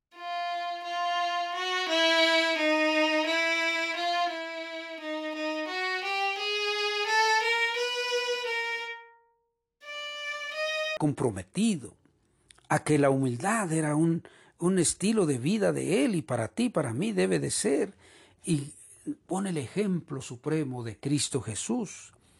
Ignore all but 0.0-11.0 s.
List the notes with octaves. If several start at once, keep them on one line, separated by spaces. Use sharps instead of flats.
F4
F4
F#4
E4
D#4
E4
F4
E4
D#4
D#4
F#4
G4
G#4
A4
A#4
B4
A#4
D5
D#5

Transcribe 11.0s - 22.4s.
comprometido, a que la humildad era un, un estilo de vida de él y para ti, para mí debe de ser. Y pone el ejemplo supremo de Cristo Jesús